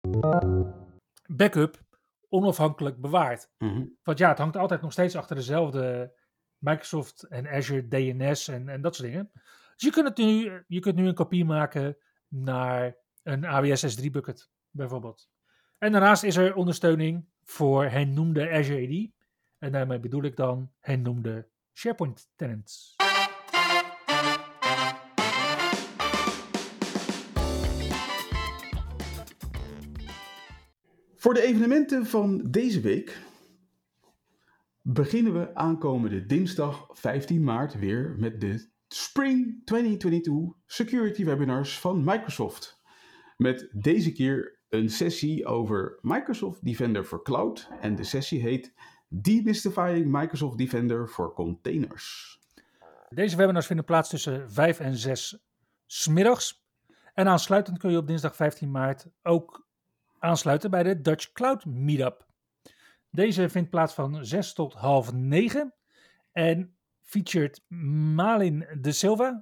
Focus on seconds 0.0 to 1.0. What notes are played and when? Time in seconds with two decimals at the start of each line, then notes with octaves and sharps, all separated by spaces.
0.05 F#2
0.14 A2
0.23 D#3
0.33 F3
0.42 F#2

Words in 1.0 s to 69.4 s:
backup onafhankelijk bewaart. Mhm. Want ja, het hangt altijd nog steeds achter dezelfde Microsoft en Azure DNS en, en dat soort dingen. Dus je kunt, het nu, je kunt nu een kopie maken naar een AWS S3 bucket bijvoorbeeld. En daarnaast is er ondersteuning voor hernoemde Azure AD. En daarmee bedoel ik dan hernoemde SharePoint tenants. Voor de evenementen van deze week beginnen we aankomende dinsdag 15 maart weer met de Spring 2022 Security Webinars van Microsoft. Met deze keer een sessie over Microsoft Defender for Cloud en de sessie heet Demystifying Microsoft Defender for Containers. Deze webinars vinden plaats tussen 5 en 6 smiddags. En aansluitend kun je op dinsdag 15 maart ook aansluiten bij de Dutch Cloud Meetup. Deze vindt plaats van 6 tot half 9 en featured Malin de Silva.